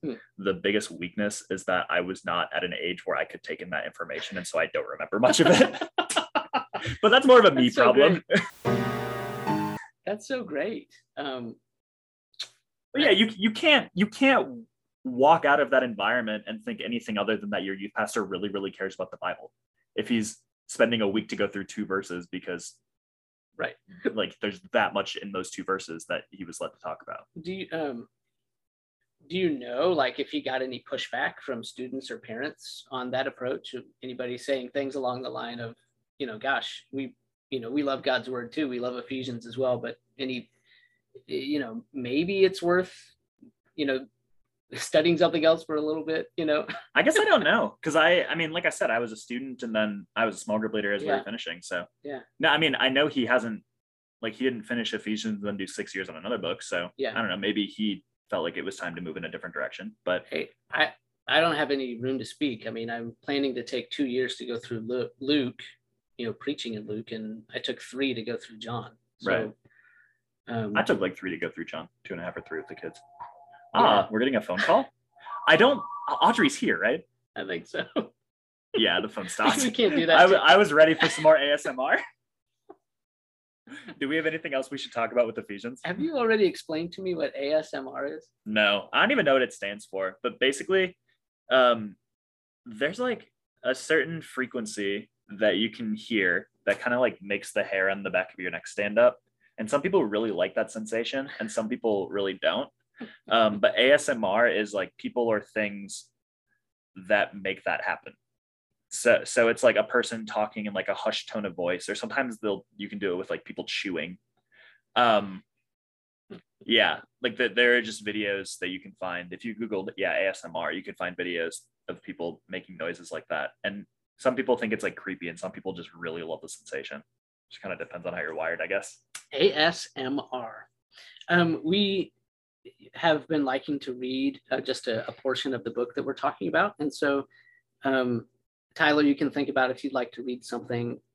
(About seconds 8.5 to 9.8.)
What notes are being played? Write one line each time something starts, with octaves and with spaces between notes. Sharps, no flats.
C#2 B2 G3 A#3
G#2 D#3 G#3 A5